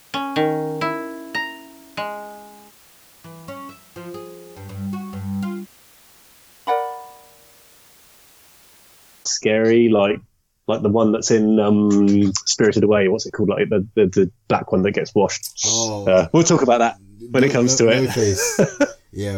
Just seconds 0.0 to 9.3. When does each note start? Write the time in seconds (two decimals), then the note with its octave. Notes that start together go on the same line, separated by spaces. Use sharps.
0.14 C#4
0.36 D#3
0.81 E4
1.35 A#5
1.97 G#3
3.24 E3
3.48 C#4
3.69 E5
3.96 F3
4.14 G#4
4.57 G2
4.69 G2
4.93 F#4
5.13 G2
5.42 F4
6.67 A#4 D5 F#5 B5